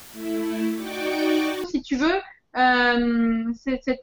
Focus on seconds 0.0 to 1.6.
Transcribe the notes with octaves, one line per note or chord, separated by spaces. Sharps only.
A3 E4
D#4 F#4 D5 G5 C#6 D6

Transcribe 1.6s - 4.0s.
si tu veux, euh, cette